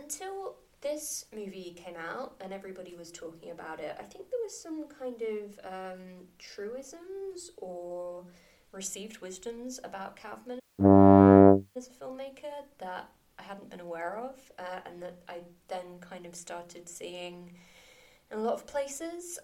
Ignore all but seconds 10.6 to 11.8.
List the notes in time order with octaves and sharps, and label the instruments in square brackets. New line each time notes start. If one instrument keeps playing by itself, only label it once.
[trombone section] G2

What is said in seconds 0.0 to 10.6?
until this movie came out and everybody was talking about it, I think there was some kind of um, truisms or received wisdoms about Kaufman